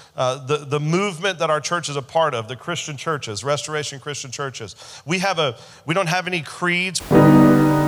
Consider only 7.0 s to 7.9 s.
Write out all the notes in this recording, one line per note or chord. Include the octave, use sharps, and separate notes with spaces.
D3 G3 B3 D#4